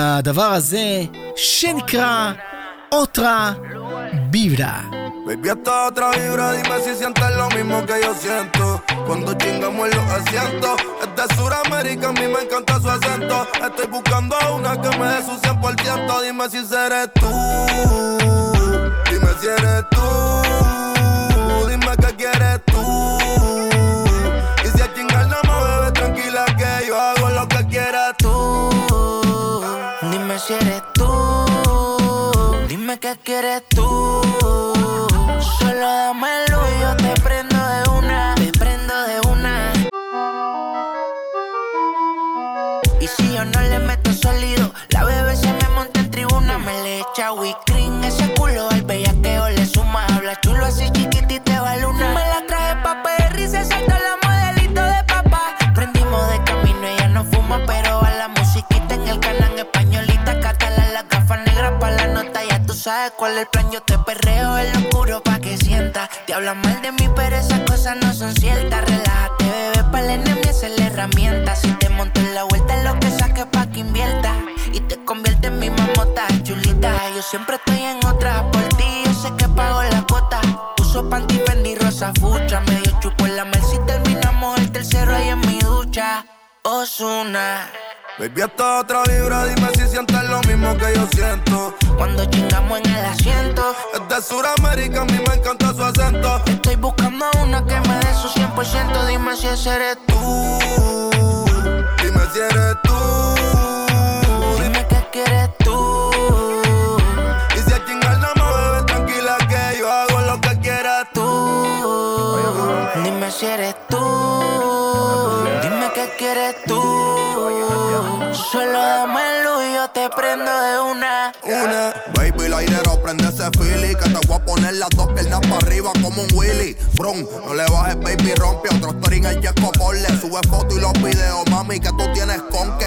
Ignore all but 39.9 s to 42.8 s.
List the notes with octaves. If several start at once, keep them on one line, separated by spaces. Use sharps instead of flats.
G4
B3
B3
D#4
E5
C#5
C#5
G4
A#4
E4
E4
E4
B3
C#5